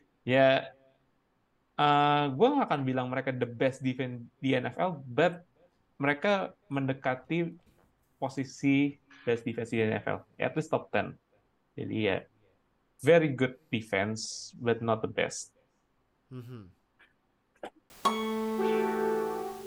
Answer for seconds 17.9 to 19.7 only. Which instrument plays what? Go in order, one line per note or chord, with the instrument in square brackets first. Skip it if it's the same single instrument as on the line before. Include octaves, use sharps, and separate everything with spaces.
[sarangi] A3 [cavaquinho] C#6
[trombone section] E3 A4 [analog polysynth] F#4 G4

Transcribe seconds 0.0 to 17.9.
ya uh, gue nggak akan bilang mereka the best defense di NFL, but mereka mendekati posisi best defense di NFL, at least top 10. Jadi ya very good defense, but not the best. Mhm.